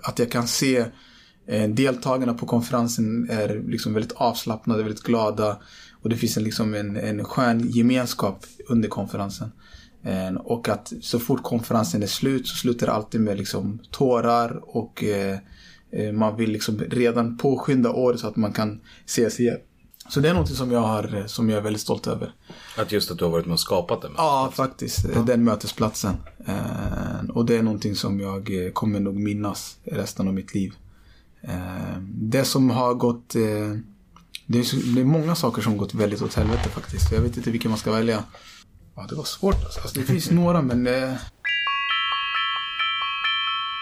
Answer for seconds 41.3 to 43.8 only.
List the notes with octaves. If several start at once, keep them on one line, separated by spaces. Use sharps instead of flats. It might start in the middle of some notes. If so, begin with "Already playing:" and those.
G#6 B6 D7 F7
C#6
E6 A6 D7 G7
C#6
E6 A6 D7 G7
C#6
E6 A6 D7 G7
C#6
E6 A6 D7 G7
E6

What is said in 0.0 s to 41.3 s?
Att jag kan se eh, deltagarna på konferensen är liksom väldigt avslappnade, väldigt glada. Och det finns en, liksom en, en skön gemenskap under konferensen. Eh, och att så fort konferensen är slut så slutar det alltid med liksom tårar och eh, man vill liksom redan påskynda året så att man kan ses igen. Så det är något som jag, har, eh, som jag är väldigt stolt över. Att just att du har varit med och skapat det. Ja, faktiskt. Den mötesplatsen. Eh, och det är någonting som jag eh, kommer nog minnas resten av mitt liv. Det som har gått... Det, är, så- det är många saker som har gått väldigt åt helvete faktiskt. Jag vet inte vilken man ska välja. Ja, det var svårt alltså. alltså det finns några men